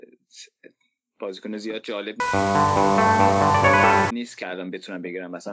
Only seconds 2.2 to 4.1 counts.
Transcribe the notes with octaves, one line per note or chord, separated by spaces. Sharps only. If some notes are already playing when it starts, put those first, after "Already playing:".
Already playing: B4
G2
D3
G2
A3
G2
D3
D5
G2 C#5
B4
G3 A4